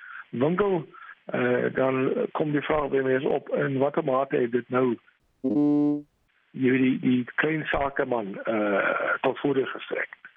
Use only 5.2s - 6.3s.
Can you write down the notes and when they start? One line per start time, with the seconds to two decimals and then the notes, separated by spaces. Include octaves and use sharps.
5.44 C3
5.49 G#2
5.55 D3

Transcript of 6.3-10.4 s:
hierdie die klein sakeman uh, tot voordeel gestrek?